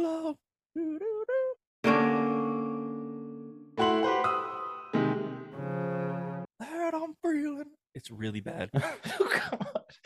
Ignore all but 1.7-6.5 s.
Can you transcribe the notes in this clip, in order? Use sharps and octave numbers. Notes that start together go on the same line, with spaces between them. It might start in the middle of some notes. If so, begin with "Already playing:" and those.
D3 A#3 C#4 D4
A3 E4 F#4 F#5 C6 F#7
G4 B4 C5 F#5
D#6 E6
C3 D#3 G#3
C#3 F3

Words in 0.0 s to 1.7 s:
Love," Doo-doo-doo,